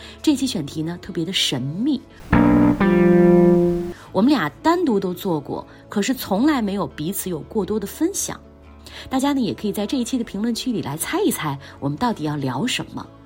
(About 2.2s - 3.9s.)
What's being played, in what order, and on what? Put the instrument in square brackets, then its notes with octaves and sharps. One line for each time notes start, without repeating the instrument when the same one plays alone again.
[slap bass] B1 A#3 [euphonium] D4
[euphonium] F3 [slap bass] G3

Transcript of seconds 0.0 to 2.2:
这期选题呢特别的神秘，